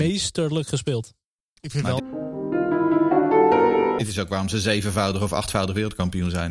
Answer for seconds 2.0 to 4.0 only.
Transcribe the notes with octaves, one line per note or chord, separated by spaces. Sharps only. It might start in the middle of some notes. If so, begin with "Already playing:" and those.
Already playing: C4
D#3
G3
D#3 F4
D#3 E4
D#3 E4
D4 F#4
G3 A4
B3 A#4
G3 A4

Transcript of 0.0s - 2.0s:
meesterlijk gespeeld. Ik vind maar wel...